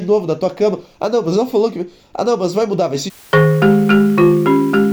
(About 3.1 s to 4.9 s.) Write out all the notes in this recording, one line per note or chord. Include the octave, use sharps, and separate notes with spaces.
D#3 G#4
G#3 G4
G#3 G4
D#3 F4
C#4 G4
G#3 G4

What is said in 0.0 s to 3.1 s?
de novo da tua cama. Ah não, mas ela falou que. Ah não, mas vai mudar, vai ser